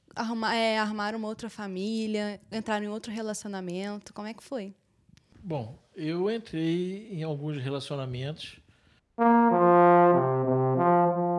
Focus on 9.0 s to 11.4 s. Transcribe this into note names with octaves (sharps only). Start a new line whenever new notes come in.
A#3
F3
C3
C3
F3
F3